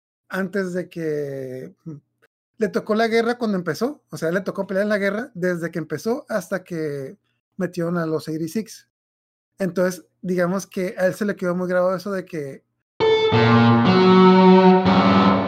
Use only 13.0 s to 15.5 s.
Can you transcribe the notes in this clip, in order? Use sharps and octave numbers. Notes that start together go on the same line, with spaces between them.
A4
A#2
F#3
G2 C#4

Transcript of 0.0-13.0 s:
antes de que le tocó la guerra cuando empezó, o sea, le tocó pelear en la guerra desde que empezó hasta que metieron a los 86. Entonces, digamos que a él se le quedó muy grabado eso de que